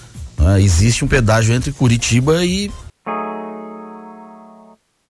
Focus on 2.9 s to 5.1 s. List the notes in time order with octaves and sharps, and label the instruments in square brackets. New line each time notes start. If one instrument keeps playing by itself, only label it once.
[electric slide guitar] F#3 A3 D#4 G#4